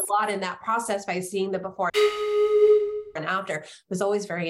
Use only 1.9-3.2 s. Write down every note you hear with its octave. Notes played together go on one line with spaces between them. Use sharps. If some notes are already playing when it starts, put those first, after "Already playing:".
G#4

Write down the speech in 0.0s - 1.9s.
a lot in that process by seeing the before